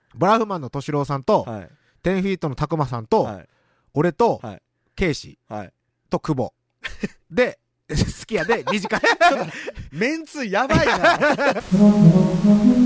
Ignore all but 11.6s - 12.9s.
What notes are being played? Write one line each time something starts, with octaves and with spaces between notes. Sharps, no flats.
F#3
G#3
E3
F#3
G#3
B3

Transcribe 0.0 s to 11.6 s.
ブラフマンの敏郎さんと、はい。10フィートのたくまさんと、はい。俺と、はい。ケイシはい。と久保。で、すき家で2時間。メンツやばいな。